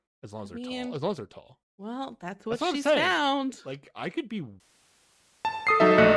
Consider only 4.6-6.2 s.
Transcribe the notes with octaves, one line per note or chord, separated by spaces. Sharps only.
A5
A4 D#6 C7
F#3 D#4 A4 E5
A#1 A3 D#5 F#6 C#7